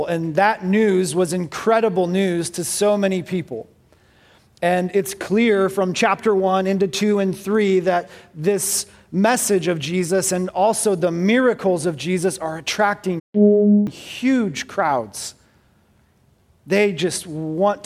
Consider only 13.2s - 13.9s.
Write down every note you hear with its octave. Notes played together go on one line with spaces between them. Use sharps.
G#3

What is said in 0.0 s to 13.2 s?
And that news was incredible news to so many people. And it's clear from chapter 1 into 2 and 3 that this message of Jesus and also the miracles of Jesus are attracting